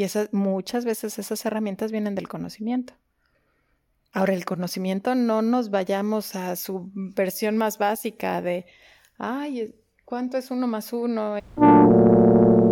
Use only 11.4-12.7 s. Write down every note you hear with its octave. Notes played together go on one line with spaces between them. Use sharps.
A#2 F#3 A3 D4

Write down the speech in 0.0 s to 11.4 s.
esas, muchas veces esas herramientas vienen del conocimiento. Ahora, el conocimiento no nos vayamos a su versión más básica de, ay, ¿cuánto es uno más uno?